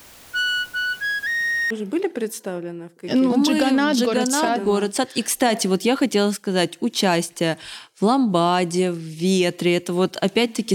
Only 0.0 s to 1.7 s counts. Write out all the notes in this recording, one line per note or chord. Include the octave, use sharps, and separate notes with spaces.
F#6
F#6
G#6
G#6
A#6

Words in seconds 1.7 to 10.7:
уже были представлены? В каких-то? ну, Джиганат, Джиганат, город, сад. город сад. И, кстати, вот я хотела сказать, участие в ламбаде, в ветре, это вот опять-таки